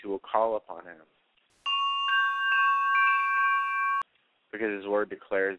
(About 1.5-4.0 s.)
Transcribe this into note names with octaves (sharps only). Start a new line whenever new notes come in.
C#6 F7
G6 F7
C#6 E7
G6 D7
E7
D7
C#6 D7
G6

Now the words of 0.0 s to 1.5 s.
who will call upon him.